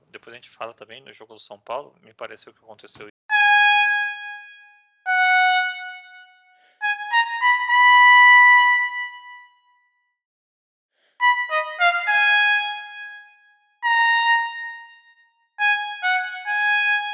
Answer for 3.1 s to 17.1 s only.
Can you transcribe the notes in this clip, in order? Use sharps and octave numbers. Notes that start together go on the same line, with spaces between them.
G#5
F#5
G#5
A#5
B5
B5
B5
D#5
F5
G#5
A#5
G#5
F#5
G#5